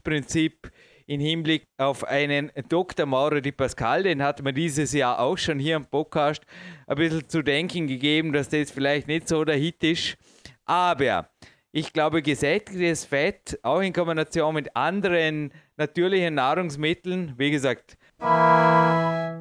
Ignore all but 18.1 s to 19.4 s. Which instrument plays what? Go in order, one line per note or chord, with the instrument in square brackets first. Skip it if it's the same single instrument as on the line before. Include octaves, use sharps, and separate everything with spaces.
[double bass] E3 [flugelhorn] A#3 [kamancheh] E5 G#5 [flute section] B5